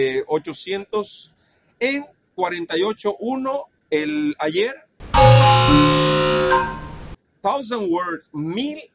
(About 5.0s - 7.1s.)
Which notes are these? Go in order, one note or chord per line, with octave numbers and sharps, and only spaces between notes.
F2 A#2 C#3 C5 C#5 G#5 A#5
F#4 C5 G#5
D#3 A3 D4
A#5 C6 G6